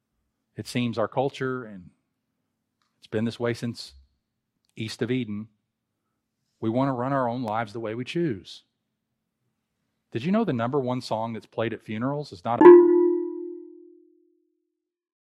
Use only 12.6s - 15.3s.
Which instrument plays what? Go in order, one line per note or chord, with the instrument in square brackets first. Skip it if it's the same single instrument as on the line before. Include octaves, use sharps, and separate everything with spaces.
[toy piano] D#4 F4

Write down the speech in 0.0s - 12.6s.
it seems our culture, and it's been this way since east of Eden, we want to run our own lives the way we choose. Did you know the number one song that's played at funerals is not